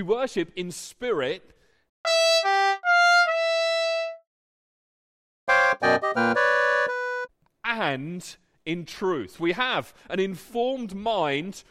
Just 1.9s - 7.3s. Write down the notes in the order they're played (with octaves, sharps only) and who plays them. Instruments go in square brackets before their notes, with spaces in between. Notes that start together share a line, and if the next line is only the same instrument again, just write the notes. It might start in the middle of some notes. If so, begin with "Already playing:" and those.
[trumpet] E5
G4
F5
E5
[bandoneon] C5 C#5 F5 G5 C6 D6
F#2 B2 D5 D#5 G5 G#5
G4 D#5
A#2 A#3 B4 G5 F6
B4 C#5 D5
B4